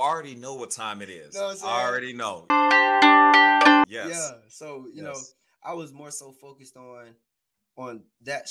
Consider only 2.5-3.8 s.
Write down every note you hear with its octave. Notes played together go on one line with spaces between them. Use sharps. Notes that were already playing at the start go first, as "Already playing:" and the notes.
Already playing: D4 C5
G4
D4
G4
D5
D4 C5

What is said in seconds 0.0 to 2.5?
I already know what time it is. Know I already know.